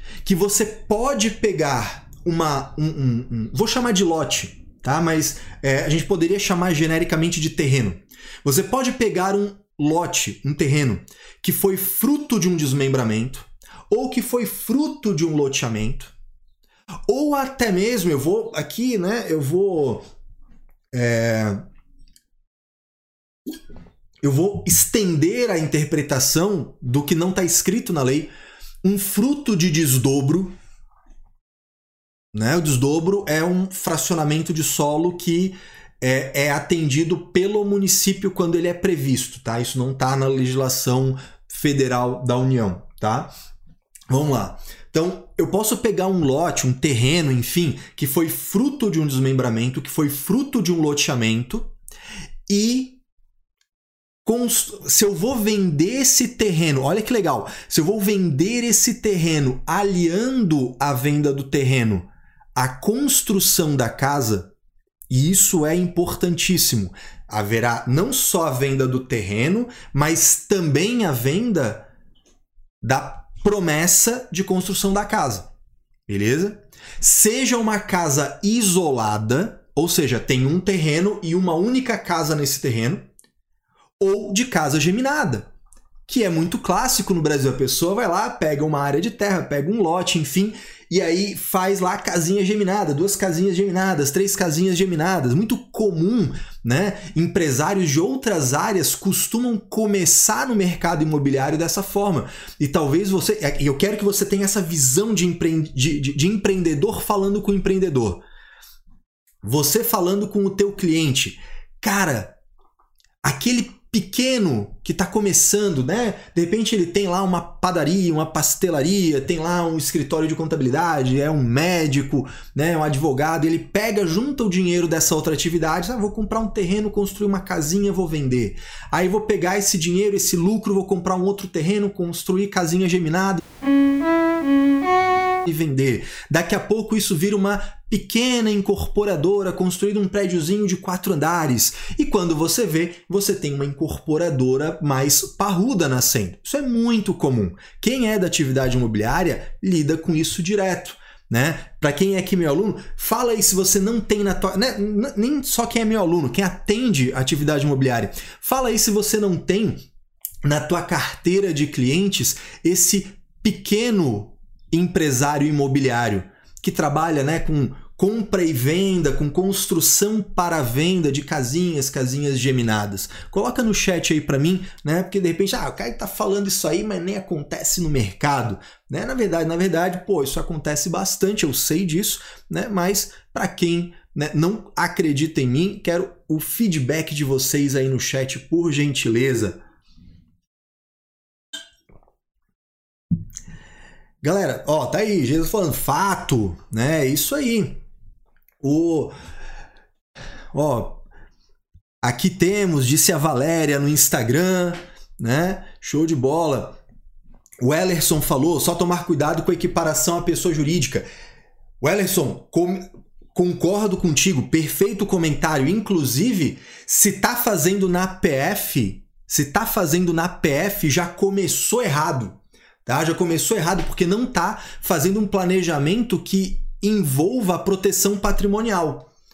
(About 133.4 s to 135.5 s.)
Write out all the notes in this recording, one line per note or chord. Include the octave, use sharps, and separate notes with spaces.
C#4
E4
C#4
F#4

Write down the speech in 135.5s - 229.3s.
e vender. Daqui a pouco isso vira uma pequena incorporadora construindo um prédiozinho de quatro andares. E quando você vê, você tem uma incorporadora mais parruda nascendo. Isso é muito comum. Quem é da atividade imobiliária lida com isso direto. Né? Para quem é aqui meu aluno, fala aí se você não tem na tua. Né? Nem só quem é meu aluno, quem atende atividade imobiliária. Fala aí se você não tem na tua carteira de clientes esse pequeno empresário imobiliário que trabalha né, com compra e venda, com construção para venda de casinhas, casinhas geminadas. Coloca no chat aí para mim, né? Porque de repente, ah, o cara tá falando isso aí, mas nem acontece no mercado, né? Na verdade, na verdade, pô, isso acontece bastante, eu sei disso, né? Mas para quem né, não acredita em mim, quero o feedback de vocês aí no chat, por gentileza. Galera, ó, tá aí, Jesus falando, fato, né? Isso aí. O ó, aqui temos, disse a Valéria no Instagram, né? Show de bola. O Ellerson falou, só tomar cuidado com a equiparação à pessoa jurídica. O Ellerson, com, concordo contigo, perfeito comentário. Inclusive, se tá fazendo na PF, se tá fazendo na PF, já começou errado. Tá? Já começou errado porque não está fazendo um planejamento que envolva a proteção patrimonial.